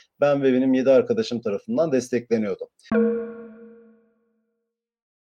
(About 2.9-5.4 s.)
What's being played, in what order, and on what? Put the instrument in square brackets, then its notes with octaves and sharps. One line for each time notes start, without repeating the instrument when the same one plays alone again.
[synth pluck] A3 A#4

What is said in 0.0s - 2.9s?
ben ve benim yedi arkadaşım tarafından destekleniyordu.